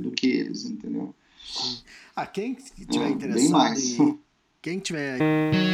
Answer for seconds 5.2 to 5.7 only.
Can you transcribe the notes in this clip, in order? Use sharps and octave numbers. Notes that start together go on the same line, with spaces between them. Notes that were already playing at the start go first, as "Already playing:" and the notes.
Already playing: D#3
F#3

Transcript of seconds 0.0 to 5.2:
do que eles, entendeu? Sim. Ah, quem tiver é, interessado em, quem tiver